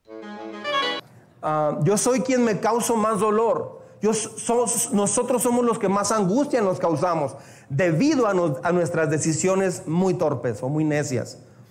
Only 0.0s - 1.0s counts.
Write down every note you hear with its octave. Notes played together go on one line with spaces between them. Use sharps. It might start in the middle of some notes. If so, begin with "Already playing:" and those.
A2
G#3
A2
G#3
D2 D5
C#5
C#3 E3 G#3 B4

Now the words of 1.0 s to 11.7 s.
ah, yo soy quien me causo más dolor nosotros somos los que más angustia nos causamos debido a, nuestras decisiones muy torpes o muy necias.